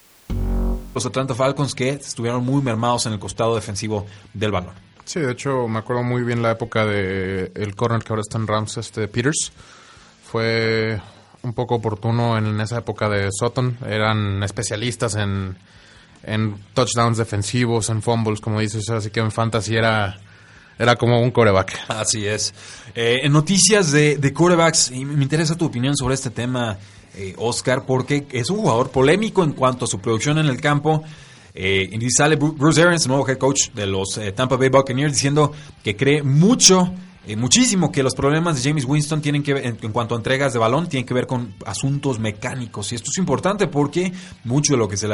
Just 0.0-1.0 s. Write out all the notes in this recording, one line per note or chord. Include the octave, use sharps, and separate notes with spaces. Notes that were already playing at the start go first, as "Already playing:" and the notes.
F#1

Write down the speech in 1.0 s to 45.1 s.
los Atlanta Falcons que estuvieron muy mermados en el costado defensivo del balón. Sí, de hecho, me acuerdo muy bien la época de el corner que ahora está en Rams, este Peters. Fue un poco oportuno en esa época de Sutton. Eran especialistas en, en touchdowns defensivos, en fumbles, como dices. Así que en fantasy era, era como un coreback. Así es. Eh, en noticias de, de quarterbacks, y me interesa tu opinión sobre este tema, eh, Oscar, porque es un jugador polémico en cuanto a su producción en el campo. Eh, y sale Bru- Bruce Arians, nuevo head coach de los eh, Tampa Bay Buccaneers, diciendo que cree mucho, eh, muchísimo que los problemas de James Winston tienen que ver, en, cuanto a entregas de balón, tienen que ver con asuntos mecánicos. Y esto es importante porque mucho de lo que se le